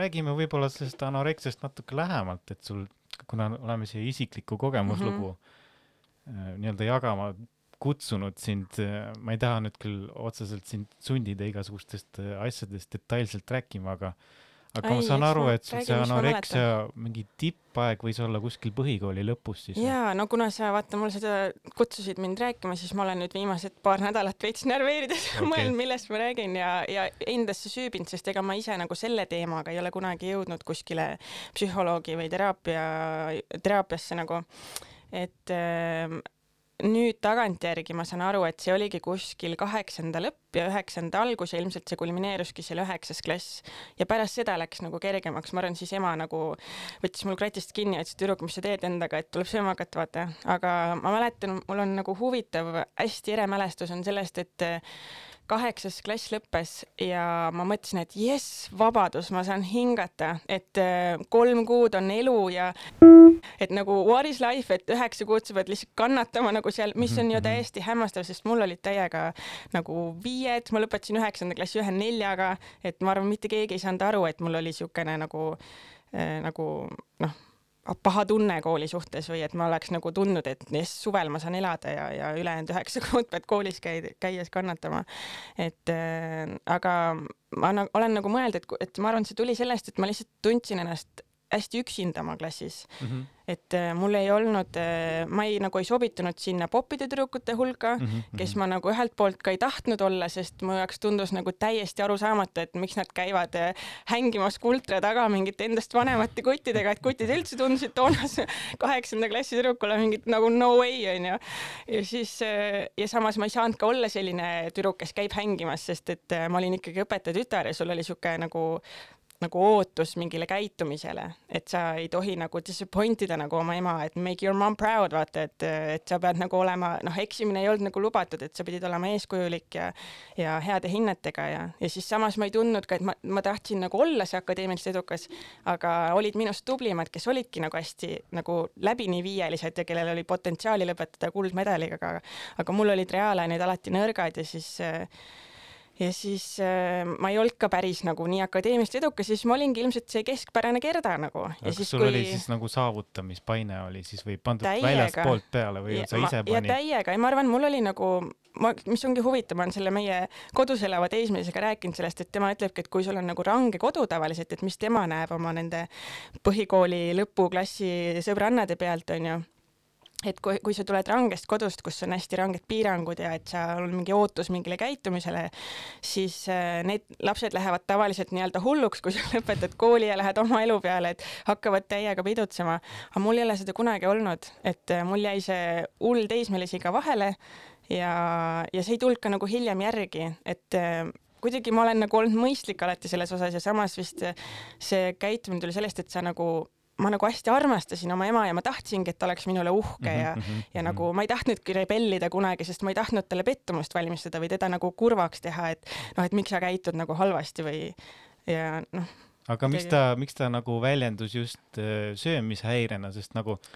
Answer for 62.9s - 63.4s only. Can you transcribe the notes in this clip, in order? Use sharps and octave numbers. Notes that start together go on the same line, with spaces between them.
E4